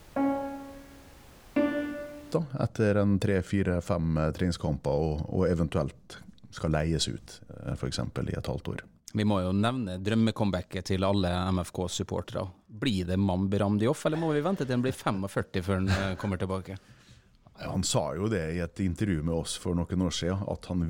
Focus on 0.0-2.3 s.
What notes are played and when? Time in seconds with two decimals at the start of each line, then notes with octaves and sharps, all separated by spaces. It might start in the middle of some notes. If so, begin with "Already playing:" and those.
0.16 C#4
1.56 D4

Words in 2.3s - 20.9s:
da, etter en tre-fire-fem treningskamper, og, og eventuelt skal leies ut, f.eks. i et halvt år. Vi må jo nevne drømmecomebacket til alle MFK-supportere. Blir det Mambi Ramdioff, eller må vi vente til han blir 45 før han eh, kommer tilbake? Han sa jo det i et intervju med oss for noen år siden, at han